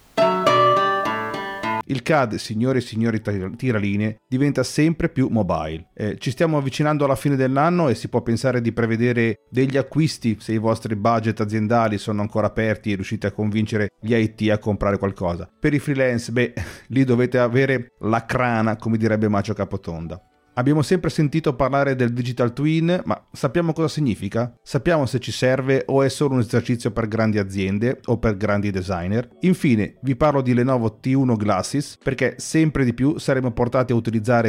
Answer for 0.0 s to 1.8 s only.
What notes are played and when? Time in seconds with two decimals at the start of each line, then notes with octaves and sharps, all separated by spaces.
0.17 F#3 A3 E5
0.46 B2 D5
0.76 G3
1.05 A2
1.34 G3
1.63 A2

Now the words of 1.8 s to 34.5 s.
Il CAD, signore e signori tiraline, diventa sempre più mobile. Eh, ci stiamo avvicinando alla fine dell'anno e si può pensare di prevedere degli acquisti se i vostri budget aziendali sono ancora aperti e riuscite a convincere gli IT a comprare qualcosa. Per i freelance, beh, lì dovete avere la crana, come direbbe Macio Capotonda. Abbiamo sempre sentito parlare del digital twin, ma sappiamo cosa significa? Sappiamo se ci serve o è solo un esercizio per grandi aziende o per grandi designer? Infine, vi parlo di Lenovo T1 Glasses perché sempre di più saremo portati a utilizzare